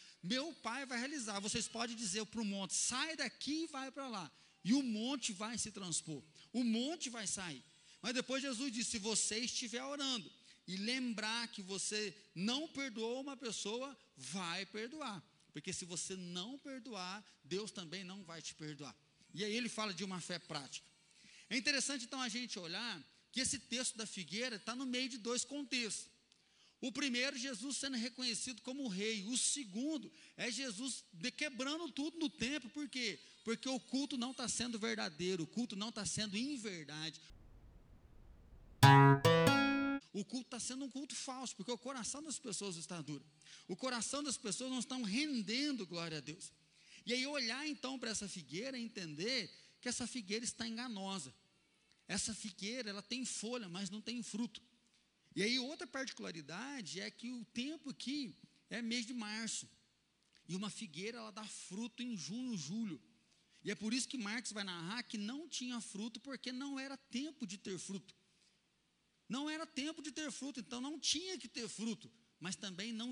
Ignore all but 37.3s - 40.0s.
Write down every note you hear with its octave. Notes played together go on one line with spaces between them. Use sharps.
C#3
E3
C#4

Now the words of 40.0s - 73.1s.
O culto está sendo um culto falso, porque o coração das pessoas está duro. O coração das pessoas não estão rendendo glória a Deus. E aí olhar então para essa figueira e entender que essa figueira está enganosa. Essa figueira, ela tem folha, mas não tem fruto. E aí, outra particularidade é que o tempo aqui é mês de março. E uma figueira, ela dá fruto em junho, julho. E é por isso que Marx vai narrar que não tinha fruto, porque não era tempo de ter fruto. Não era tempo de ter fruto, então não tinha que ter fruto, mas também não